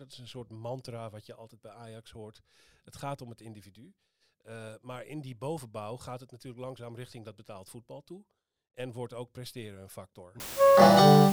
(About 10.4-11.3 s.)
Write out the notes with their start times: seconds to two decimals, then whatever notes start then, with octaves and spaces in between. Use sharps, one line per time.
10.59 C#5
10.78 G2 A#2 E3
10.97 D3 G3 F#5